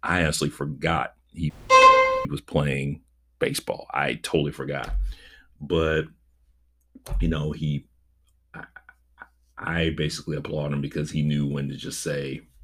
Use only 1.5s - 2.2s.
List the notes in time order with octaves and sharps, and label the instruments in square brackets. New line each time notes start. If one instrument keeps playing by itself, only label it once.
[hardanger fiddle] C5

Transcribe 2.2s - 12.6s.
was playing baseball. I totally forgot. But, you know, he, I, I basically applaud him because he knew when to just say,